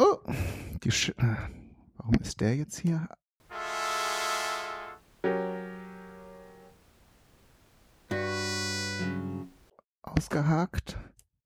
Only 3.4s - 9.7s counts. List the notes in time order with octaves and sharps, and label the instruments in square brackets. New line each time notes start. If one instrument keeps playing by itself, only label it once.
[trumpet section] G#3 F4 F#4 G#4 A4 E5
[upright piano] F#3 C#4 G4 A#4
[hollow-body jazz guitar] G2 [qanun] F#4 [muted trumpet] B4 [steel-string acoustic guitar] C#5
[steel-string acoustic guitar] C#3 F#3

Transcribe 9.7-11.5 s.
ausgehakt?